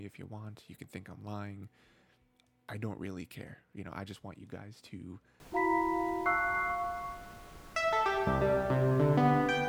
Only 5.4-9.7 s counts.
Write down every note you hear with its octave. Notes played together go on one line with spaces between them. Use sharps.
E4 F#4 F5 A#5 B5 B6
F5 A5 C#6 E6 F#6 C7
C#6
E5
A4
G4
C2
G3
C3
D3
B3
G5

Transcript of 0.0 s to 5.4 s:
if you want. You can think I'm lying. I don't really care. You know, I just want you guys to